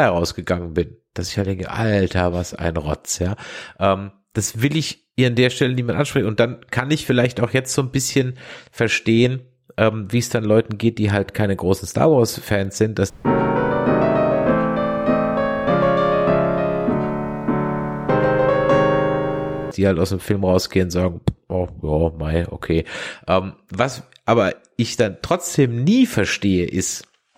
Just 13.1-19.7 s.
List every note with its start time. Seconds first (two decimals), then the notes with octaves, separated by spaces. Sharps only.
13.25 C3 D#3 F#3 A3 C#4 A#4
13.40 A#4
13.56 B4
13.71 D5
13.86 C3 D#3 F#3 A3 C#4 D#5
14.01 E5
14.15 D#5
14.31 C#5
14.46 E3 A3 C4 C5
14.76 D5
15.06 E3 A3 C4 D#5
15.37 C#5
15.67 C#3 F3 G#3 D5
15.82 C#5
15.97 D5
16.12 D#5
16.27 C#3 F3 G#3 E5
16.58 D#5
16.88 D3 F#3 A3
17.48 D3 F#3 A3
18.08 C3 D#3 G#3 C4 C5
18.24 C5
18.39 C5
18.48 C#5
18.54 C5
18.69 C3 D#3 G#3 C4 C#5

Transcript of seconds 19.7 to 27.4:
die halt aus dem Film rausgehen und sagen, oh, ja, mei, okay. Ähm, was aber ich dann trotzdem nie verstehe, ist,